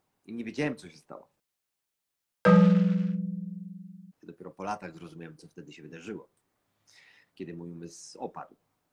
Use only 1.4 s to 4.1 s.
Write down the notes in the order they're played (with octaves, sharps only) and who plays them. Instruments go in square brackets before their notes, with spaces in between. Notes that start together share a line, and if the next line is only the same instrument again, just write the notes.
[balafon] F3 G3 B4